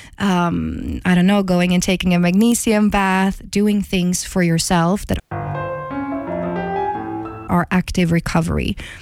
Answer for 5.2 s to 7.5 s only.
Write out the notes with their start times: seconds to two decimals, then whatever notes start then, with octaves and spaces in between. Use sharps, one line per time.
5.31 G1
5.55 C5
5.91 C#4
6.12 E4
6.27 F2
6.43 F3
6.56 G4
6.76 G#5
6.95 A2
7.25 E6